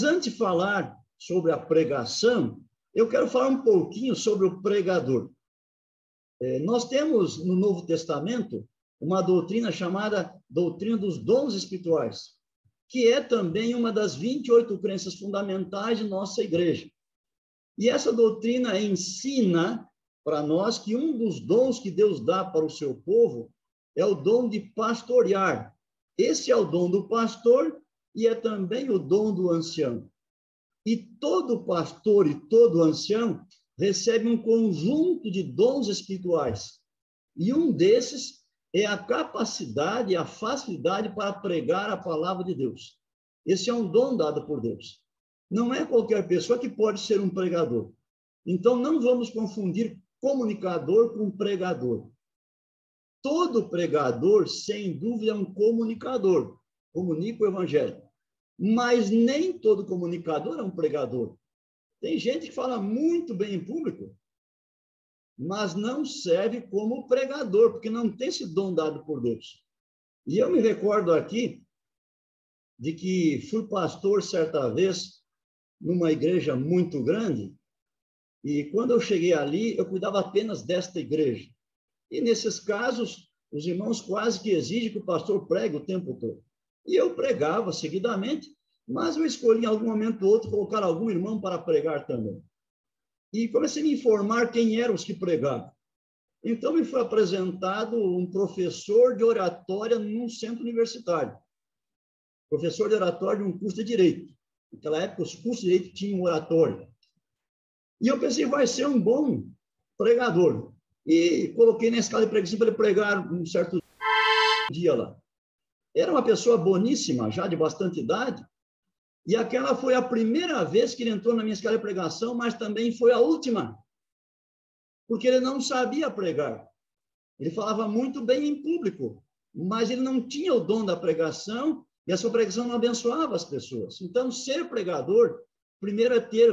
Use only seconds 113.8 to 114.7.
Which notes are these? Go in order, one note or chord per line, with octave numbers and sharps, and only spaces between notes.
A4 A5 B5 C6 G6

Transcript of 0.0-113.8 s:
antes de falar sobre a pregação, eu quero falar um pouquinho sobre o pregador. É, nós temos no Novo Testamento uma doutrina chamada doutrina dos dons espirituais que é também uma das 28 crenças fundamentais de nossa igreja. E essa doutrina ensina para nós que um dos dons que Deus dá para o seu povo é o dom de pastorear. Esse é o dom do pastor e é também o dom do ancião. E todo pastor e todo ancião recebe um conjunto de dons espirituais. E um desses é a capacidade, a facilidade para pregar a palavra de Deus. Esse é um dom dado por Deus. Não é qualquer pessoa que pode ser um pregador. Então, não vamos confundir comunicador com pregador. todo pregador, sem dúvida, é um comunicador, comunica o evangelho. Mas nem todo comunicador é um pregador. Tem gente que fala muito bem em público, mas não serve como pregador, porque não tem esse dom dado por Deus. E eu me recordo aqui de que fui pastor certa vez numa igreja muito grande, e quando eu cheguei ali, eu cuidava apenas desta igreja. E nesses casos, os irmãos quase que exigem que o pastor pregue o tempo todo. E eu pregava seguidamente, mas eu escolhi em algum momento ou outro colocar algum irmão para pregar também. E comecei a me informar quem eram os que pregavam. Então me foi apresentado um professor de oratória num centro universitário. Professor de oratória de um curso de direito. Naquela época, os cursos de direito tinham oratório. E eu pensei, vai ser um bom pregador. E coloquei na escala de pregação para ele pregar um certo